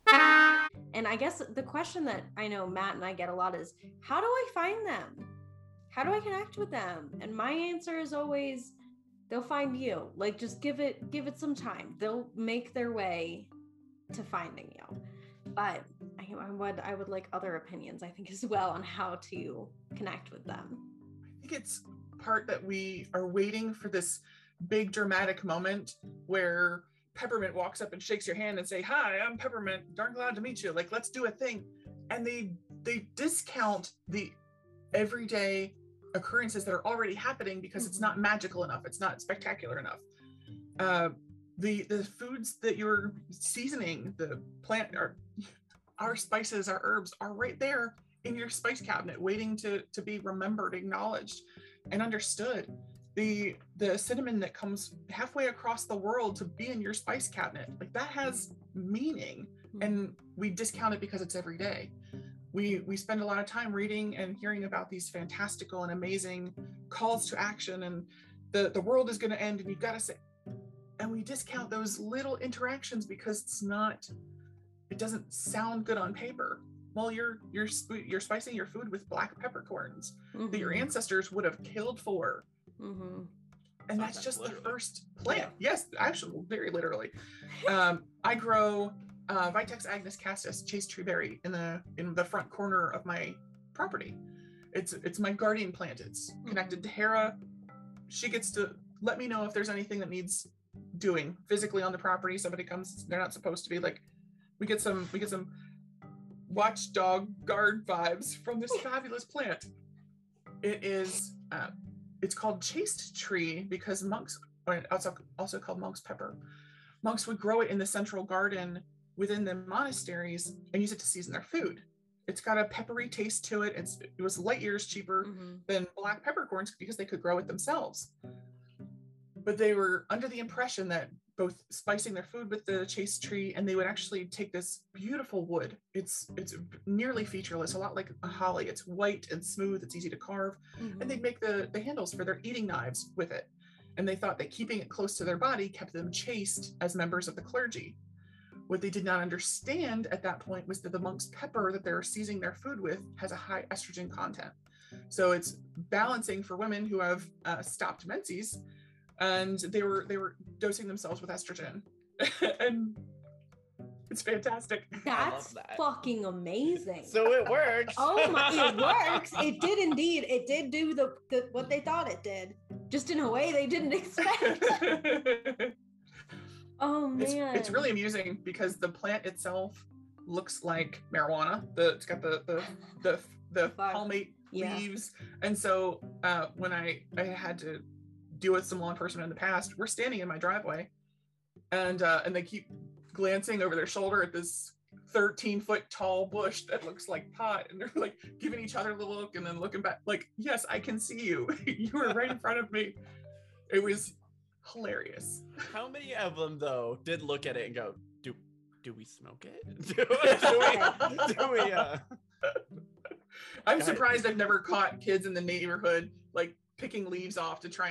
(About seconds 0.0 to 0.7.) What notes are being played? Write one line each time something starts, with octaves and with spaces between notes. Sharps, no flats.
A4
C#4
D#4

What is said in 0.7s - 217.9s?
And I guess the question that I know Matt and I get a lot is, how do I find them? How do I connect with them? And my answer is always, they'll find you. Like just give it give it some time. They'll make their way to finding you but I, I would I would like other opinions I think as well on how to connect with them. I think it's part that we are waiting for this big dramatic moment where Peppermint walks up and shakes your hand and say, "Hi, I'm Peppermint. Darn glad to meet you. Like, let's do a thing." And they they discount the everyday occurrences that are already happening because it's not magical enough. It's not spectacular enough. Uh, the the foods that you're seasoning, the plant, our our spices, our herbs are right there in your spice cabinet, waiting to to be remembered, acknowledged, and understood. The the cinnamon that comes halfway across the world to be in your spice cabinet, like that has meaning, hmm. and we discount it because it's every day. We we spend a lot of time reading and hearing about these fantastical and amazing calls to action, and the the world is going to end, and you've got to say, and we discount those little interactions because it's not it doesn't sound good on paper. Well you're you're you're spicing your food with black peppercorns that your Mhm. ancestors would have killed for. Mhm. and that's Sometimes just the first plant. Yes actually very literally. Um, i grow uh, vitex agnus castus chaste tree berry in the in the front corner of my property. It's it's my guardian plant it's connected to hera. She gets to let me know if there's anything that needs doing physically on the property. Somebody comes they're not supposed to be like we get some we get some watchdog guard vibes from this fabulous plant. It is uh, it's called chaste tree because monks or also also called monk's pepper. Monks would grow it in the central garden within the monasteries and use it to season their food. It's got a peppery taste to it. It's it was light years cheaper Mhm. than black peppercorns because they could grow it themselves. But they were under the impression that both spicing their food with the chaste tree and they would actually take this beautiful wood. It's it's nearly featureless, a lot like a holly. It's white and smooth, it's easy to carve, Mhm. and they'd make the, the handles for their eating knives with it. And they thought that keeping it close to their body kept them chaste as members of the clergy. What they did not understand at that point was that the monk's pepper that they're seasoning their food with has a high estrogen content. So it's balancing for women who have uh, stopped menses, and they were they were dosing themselves with estrogen, and it's fantastic. That's that. fucking amazing. So it works. oh my, it works. It did indeed. It did do the, the what they thought it did, just in a way they didn't expect. Oh it's, man, it's really amusing because the plant itself looks like marijuana. The it's got the the the the palmate Yeah. leaves, and so uh, when I I had to deal with some law enforcement in the past, we're standing in my driveway, and uh, and they keep glancing over their shoulder at this 13 foot tall bush that looks like pot, and they're like giving each other a little look and then looking back, like yes, I can see you. you were right in front of me. It was hilarious. How many of them though did look at it and go, "Do do we smoke it? Do, do we? Do we? Uh... I'm surprised I've never caught kids in the neighborhood like picking leaves off to try